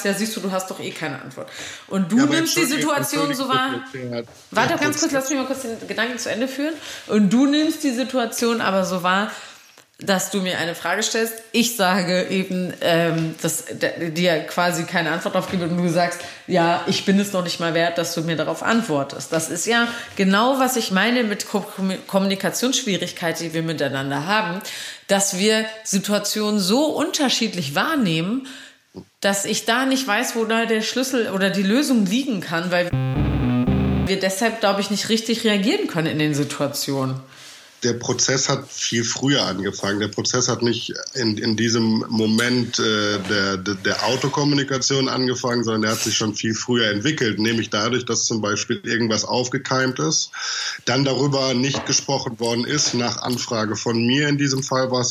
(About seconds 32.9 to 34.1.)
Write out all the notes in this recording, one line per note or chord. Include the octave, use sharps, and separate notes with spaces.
C3
C2 G#2 D3
B2
D#2 C3 G3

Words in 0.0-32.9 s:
ja, siehst du, du hast doch eh keine Antwort. Und du ja, nimmst die Situation so wahr. Warte ganz kurz, lass mich mal kurz den Gedanken zu Ende führen. Und du nimmst die Situation aber so wahr, dass du mir eine Frage stellst. Ich sage eben, ähm, dass dir quasi keine Antwort darauf gebe und du sagst, ja, ich bin es noch nicht mal wert, dass du mir darauf antwortest. Das ist ja genau, was ich meine mit Ko Kommunikationsschwierigkeiten, die wir miteinander haben, dass wir Situationen so unterschiedlich wahrnehmen, dass ich da nicht weiß, wo da der Schlüssel oder die Lösung liegen kann, weil